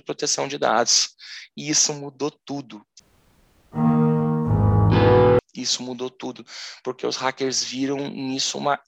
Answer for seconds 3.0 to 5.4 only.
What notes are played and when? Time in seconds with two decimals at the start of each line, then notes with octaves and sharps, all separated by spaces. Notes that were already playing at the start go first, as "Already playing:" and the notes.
3.73 D#3 A#3
4.44 G#1 E2 G#2
4.92 B2 E3 B3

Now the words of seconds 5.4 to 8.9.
Isso mudou tudo, porque os hackers viram nisso uma